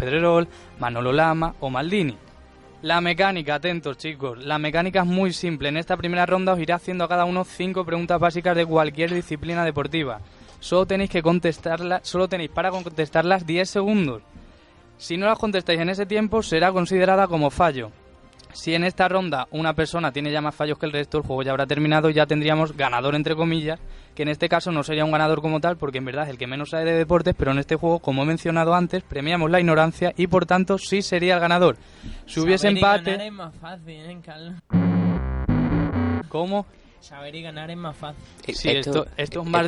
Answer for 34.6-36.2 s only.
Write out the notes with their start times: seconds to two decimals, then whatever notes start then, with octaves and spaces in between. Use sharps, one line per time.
34.73 G#2 F3 F#3 C#4
35.16 C2
35.48 G1 G#2 D#3 B3
35.68 D#1 G#1 E3 D4
35.92 F#2 B3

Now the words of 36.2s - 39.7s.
¿cómo? Saber y ganar es más fácil. Eh, Sí, esto, esto es más